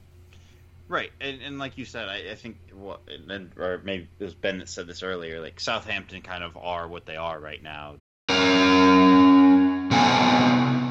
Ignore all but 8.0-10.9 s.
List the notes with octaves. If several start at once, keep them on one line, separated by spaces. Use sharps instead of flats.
C#4 A#4
C3 B3 A4 G#5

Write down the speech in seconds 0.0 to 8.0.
Right, and, and like you said, I, I think what, and or maybe it was Ben that said this earlier. Like Southampton kind of are what they are right now.